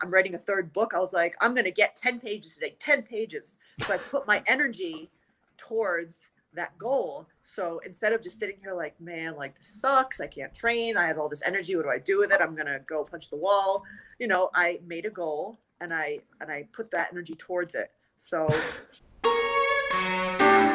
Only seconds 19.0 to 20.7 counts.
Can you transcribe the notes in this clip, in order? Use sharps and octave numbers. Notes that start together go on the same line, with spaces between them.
A#4 C#5
F#3 C#5
A2 D4 G4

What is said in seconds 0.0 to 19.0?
I'm writing a third book. I was like, I'm going to get 10 pages today, 10 pages. So I put my energy towards that goal. So instead of just sitting here like, man, like this sucks. I can't train. I have all this energy. What do I do with it? I'm going to go punch the wall. You know, I made a goal and I and I put that energy towards it. So